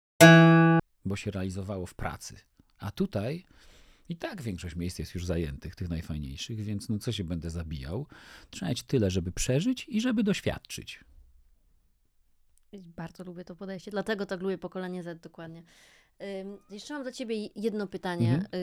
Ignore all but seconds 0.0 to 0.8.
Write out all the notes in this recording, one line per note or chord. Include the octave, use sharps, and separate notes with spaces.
E3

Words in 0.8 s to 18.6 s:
bo się realizowało w pracy. A tutaj i tak większość miejsc jest już zajętych, tych najfajniejszych, więc no co się będę zabijał? Trzeba mieć tyle, żeby przeżyć i żeby doświadczyć. Bardzo lubię to podejście, dlatego tak lubię pokolenie Z dokładnie. Ym, jeszcze mam do ciebie jedno pytanie, Mhm.